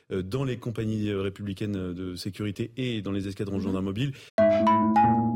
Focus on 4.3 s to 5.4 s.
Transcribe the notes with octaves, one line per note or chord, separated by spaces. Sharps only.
G#2 E5
A2
B5
A2
G#5
A#2